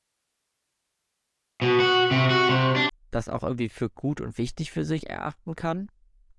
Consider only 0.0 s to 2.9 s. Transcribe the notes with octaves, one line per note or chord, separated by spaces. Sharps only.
B2
F#4
C3
F#4
C3
D4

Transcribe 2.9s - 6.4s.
das auch irgendwie für gut und wichtig für sich erachten kann.